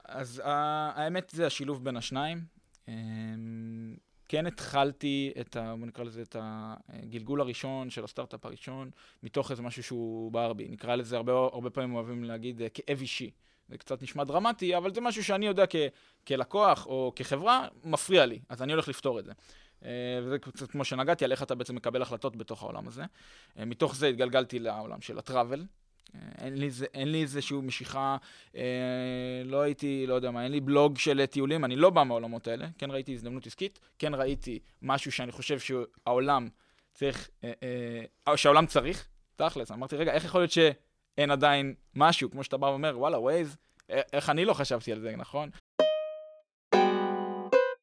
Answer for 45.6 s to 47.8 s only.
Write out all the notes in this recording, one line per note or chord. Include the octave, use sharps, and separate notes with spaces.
D#5
G3 G#3 B3 F#4 G5
B4 C5